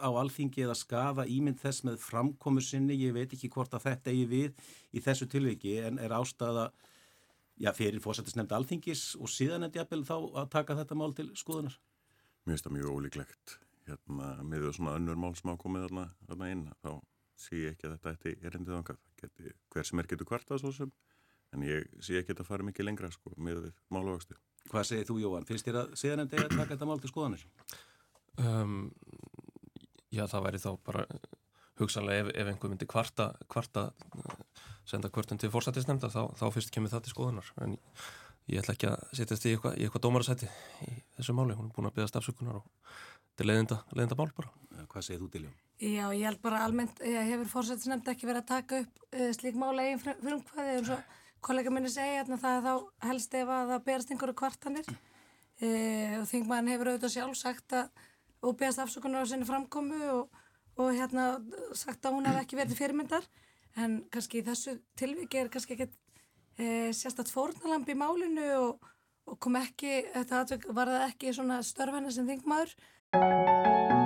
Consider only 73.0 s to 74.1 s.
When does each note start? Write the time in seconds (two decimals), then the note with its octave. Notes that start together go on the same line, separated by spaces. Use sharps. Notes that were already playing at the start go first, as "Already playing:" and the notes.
73.13 F#3 G#5
73.22 F#5
73.31 G#5
73.38 F#3
73.47 A5
73.64 A3 G#5
73.90 B2 G#5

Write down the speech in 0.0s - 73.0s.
á alþingi eða skafa ímynd þess með framkomu sinni. Ég veit ekki hvort að þetta eigi við í þessu tilviki en er ástæða já, fyrir fósættisnefnd alþingis og síðan jafnvel þá að taka þetta mál til skoðunar? Mér finnst það mjög ólíklegt hérna með svona önnur mál sem á komið þarna, þarna inn þá sé ég ekki að þetta ætti erindið ánga hver sem er getur kvartað svo sem en ég sé ekki að þetta fari mikið lengra sko, með við máluvöxtu. Hvað segir þú Jóhann? Finnst þér að síðan en degi að taka þetta mál til skoðanir? Um, já, það væri þá bara hugsanlega ef, ef einhver myndi kvarta, kvarta senda kvörtun til fórsættisnemnda þá, þá fyrst kemur það til skoðunar en ég, ég ætla ekki að setjast í eitthvað, eitthvað dómarasæti í þessu máli, hún er búin að byggja stafsökunar og þetta er leiðinda, mál bara. Hvað segir þú til Jón? Já, ég held bara almennt, ég hefur fórsættisnemnda ekki verið að taka upp uh, slík mála eigin frumkvæði eins og kollega minni segja hérna, það er þá helst ef að það berast einhverju kvartanir uh, og þingmann hefur auðvitað sjálf sagt að og beðast afsökunar á sinni framkomu og og hérna sagt að hún hef ekki verið fyrirmyndar en kannski þessu tilviki er kannski ekkert e, sérstatt fórnalamb í málinu og, og kom ekki, þetta var það ekki svona störfana sem þingmaður?